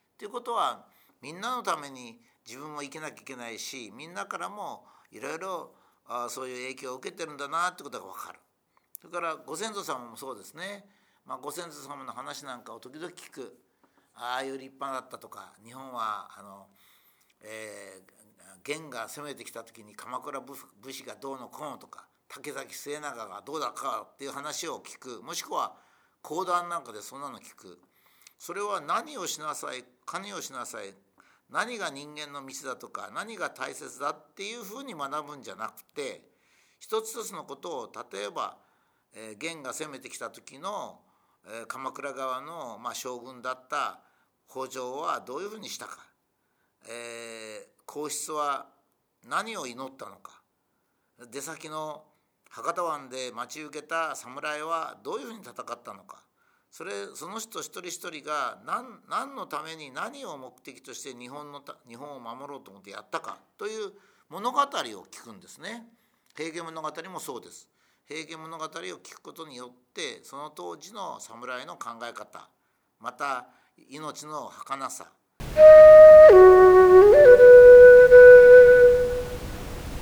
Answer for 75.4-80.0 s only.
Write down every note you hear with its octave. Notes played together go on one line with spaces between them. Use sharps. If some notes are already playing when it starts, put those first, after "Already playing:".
D#5
G#4
F#4
G#4
D5
B4
B4
B4